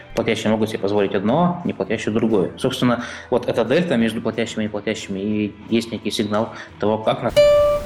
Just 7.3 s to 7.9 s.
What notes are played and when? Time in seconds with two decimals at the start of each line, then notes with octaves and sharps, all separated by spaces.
7.37 D5